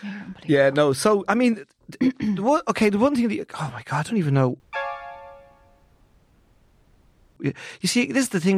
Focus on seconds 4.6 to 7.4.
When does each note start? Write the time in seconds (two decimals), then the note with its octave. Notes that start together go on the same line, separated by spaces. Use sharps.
4.73 C#5 F5 G#5 A5 D6